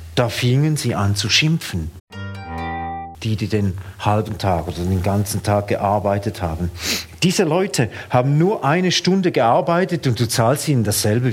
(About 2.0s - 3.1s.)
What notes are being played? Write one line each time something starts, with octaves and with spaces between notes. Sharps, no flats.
G2 A#4
G5
E2
G4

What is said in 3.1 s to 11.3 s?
die, die den halben Tag oder den ganzen Tag gearbeitet haben. Diese Leute haben nur eine Stunde gearbeitet und du zahlst ihnen dasselbe